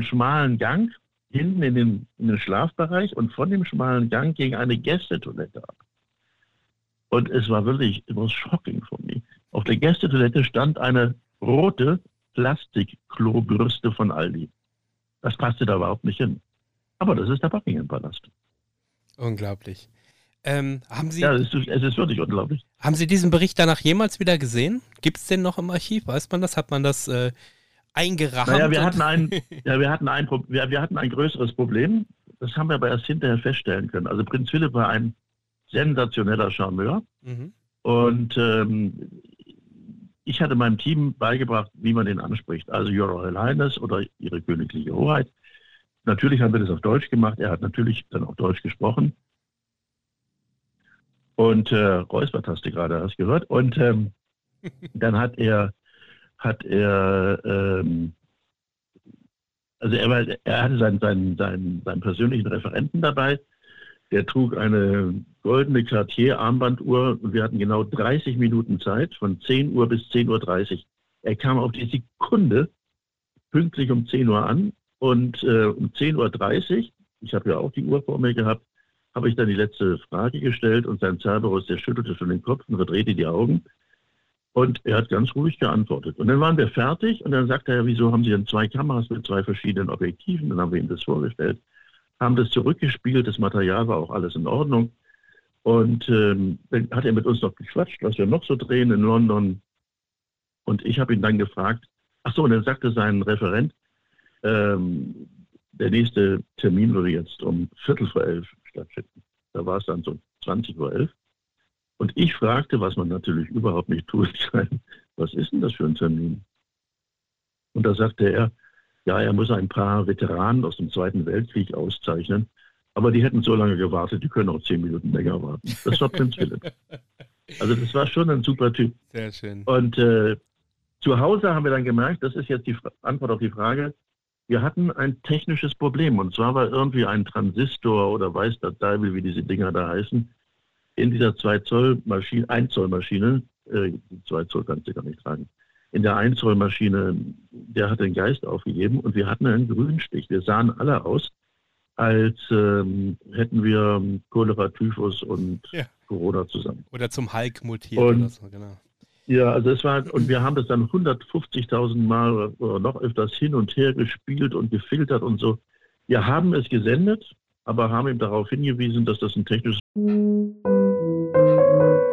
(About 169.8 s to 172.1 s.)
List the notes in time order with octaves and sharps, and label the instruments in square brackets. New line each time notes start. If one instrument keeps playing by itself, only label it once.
[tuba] G#3
[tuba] G3 [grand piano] B4
[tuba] E3
[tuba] D#3 [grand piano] C5
[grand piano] C#5
[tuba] D#3
[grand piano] B4